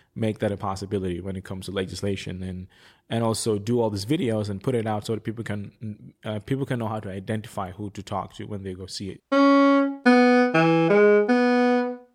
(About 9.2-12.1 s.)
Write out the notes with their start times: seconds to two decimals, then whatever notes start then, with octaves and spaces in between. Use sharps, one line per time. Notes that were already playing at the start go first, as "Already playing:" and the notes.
9.32 C#4
10.06 B3
10.54 E3
10.90 G#3
11.29 B3